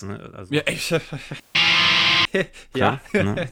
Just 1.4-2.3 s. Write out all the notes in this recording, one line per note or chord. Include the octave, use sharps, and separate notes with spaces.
E3 F3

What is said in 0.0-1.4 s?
Ne? Also, ja, ich,